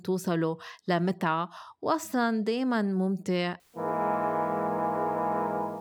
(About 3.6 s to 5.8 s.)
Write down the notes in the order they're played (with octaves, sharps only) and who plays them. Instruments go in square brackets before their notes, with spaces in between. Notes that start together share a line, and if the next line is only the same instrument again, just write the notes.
[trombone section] G#2 E3 G#3 A#3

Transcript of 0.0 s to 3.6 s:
توصلوا لمتعة. واصلا دائما ممتع